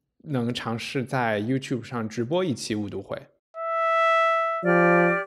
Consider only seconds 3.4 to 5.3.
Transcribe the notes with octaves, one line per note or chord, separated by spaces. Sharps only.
E5
F3 G4 D5 F6